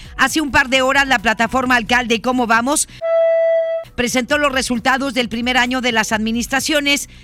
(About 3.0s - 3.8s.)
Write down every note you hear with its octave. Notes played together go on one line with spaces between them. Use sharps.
E5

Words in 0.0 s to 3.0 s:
Hace un par de horas la plataforma Alcalde ¿Cómo vamos?